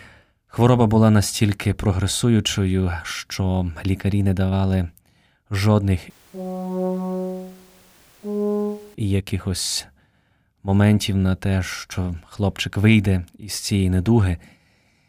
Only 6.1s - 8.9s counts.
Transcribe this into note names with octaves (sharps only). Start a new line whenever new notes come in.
F#3
G#3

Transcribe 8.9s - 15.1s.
якихось моментів на те, що хлопчик вийде із цієї недуги.